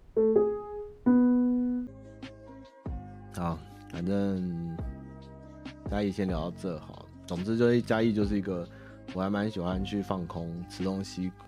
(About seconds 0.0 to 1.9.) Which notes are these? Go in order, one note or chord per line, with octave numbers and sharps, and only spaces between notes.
A3
G#4
B3